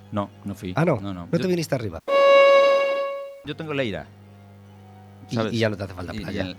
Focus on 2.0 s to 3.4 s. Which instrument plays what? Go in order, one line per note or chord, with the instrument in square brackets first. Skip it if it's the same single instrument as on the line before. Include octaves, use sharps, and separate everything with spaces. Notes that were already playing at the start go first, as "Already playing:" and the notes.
[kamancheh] C#5